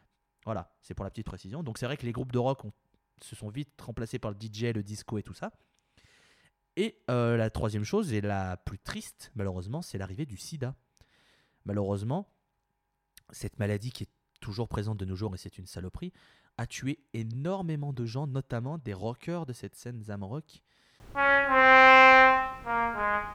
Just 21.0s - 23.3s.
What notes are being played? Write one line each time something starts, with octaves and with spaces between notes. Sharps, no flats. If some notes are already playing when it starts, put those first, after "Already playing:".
C#4
C4
A#3
G#3